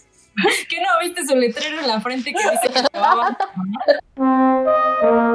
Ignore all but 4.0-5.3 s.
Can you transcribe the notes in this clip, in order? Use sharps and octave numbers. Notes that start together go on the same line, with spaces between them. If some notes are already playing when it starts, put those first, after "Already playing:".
C4
D#5
A#3